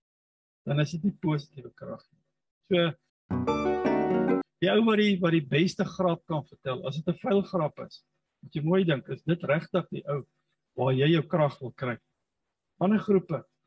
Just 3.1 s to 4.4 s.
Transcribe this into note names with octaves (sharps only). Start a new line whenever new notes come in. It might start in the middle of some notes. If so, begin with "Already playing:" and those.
F#2 B2
D2 D4 A#4 A5 D6
F#4
D#2 A3 C#4 D4 D#5 A#5
F#3 A#3
C#4 F#4 A#4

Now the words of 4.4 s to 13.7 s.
die ou wat die wat die beste grap kan vertel, as dit 'n vuil grap is, moet jy mooi dink, is dit regtig die ou waar jy jou krag wil kry? Ander groepe,